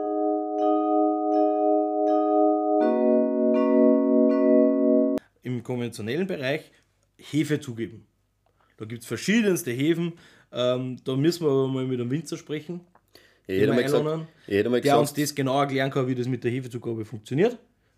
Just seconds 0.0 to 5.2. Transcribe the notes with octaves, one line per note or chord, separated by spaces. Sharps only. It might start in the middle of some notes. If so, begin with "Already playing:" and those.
Already playing: D#4 G#4 D#5 F#5
D#4 G#4 D#5 F#5
D#4 G#4 D#5 F#5
D#4 G#4 D#5 F#5
A#3 C#4 F#4 B4 D#5
A#3 C#4 F#4 B4 D#5
A#3 C#4 F#4 B4 D#5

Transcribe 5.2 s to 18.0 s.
im konventionellen Bereich Hefe zugeben. Da gibt es verschiedenste Hefen. Ähm, da müssen wir aber mal mit einem Winzer sprechen. Ich hätte mal gesagt, ich hätte mal der uns gesagt das genau erklären kann, wie das mit der Hefezugabe funktioniert,